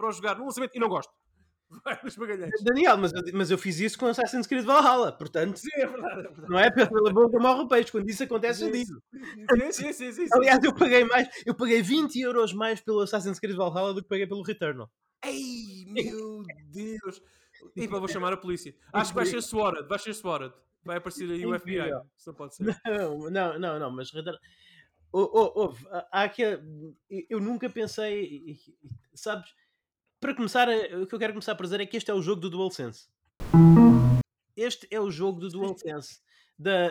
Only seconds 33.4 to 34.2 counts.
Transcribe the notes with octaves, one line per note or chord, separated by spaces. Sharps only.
E3
A#3
B2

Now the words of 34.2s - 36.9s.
Este é o jogo do DualSense. Da,